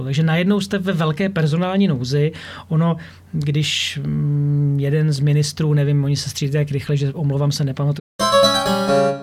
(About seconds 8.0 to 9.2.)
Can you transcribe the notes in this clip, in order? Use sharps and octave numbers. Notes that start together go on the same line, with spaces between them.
E4 C5
C#5
C#4 E5
G5
G3 G#5
C#3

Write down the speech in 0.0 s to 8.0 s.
Takže najednou jste ve velké personální nouzi. Ono, když mm, jeden z ministrů, nevím, oni se střídají tak rychle, že omlouvám se, nepamatuju,